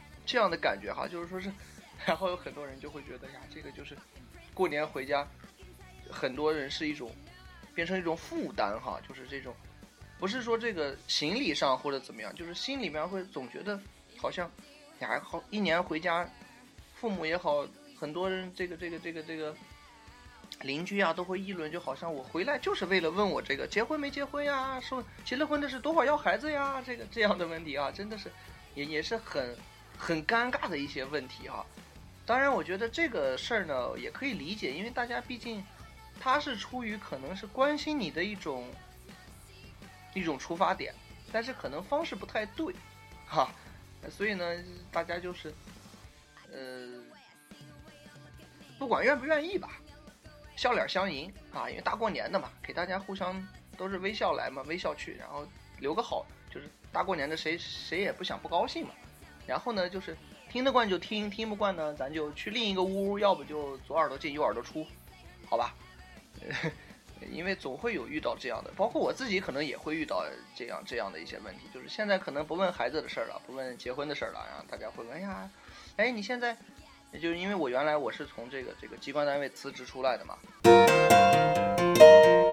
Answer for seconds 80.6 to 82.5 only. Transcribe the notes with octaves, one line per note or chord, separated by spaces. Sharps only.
G2 F4 A#4
D#3 C5 F5
G2 C5 F5
D#3
G2
F3
C5
G2 A#4 D#5
F3